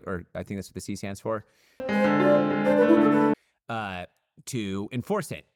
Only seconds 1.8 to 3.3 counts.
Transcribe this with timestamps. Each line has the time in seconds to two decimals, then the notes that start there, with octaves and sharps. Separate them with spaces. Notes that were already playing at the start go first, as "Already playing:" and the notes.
Already playing: C4
1.89 G#3 B4
1.97 C5
2.04 D3
2.19 F4 D5
2.35 C4
2.50 G#3
2.66 D4 C5
2.77 B4
2.82 A3
2.89 E4
2.97 D3 A4
3.12 A4 B4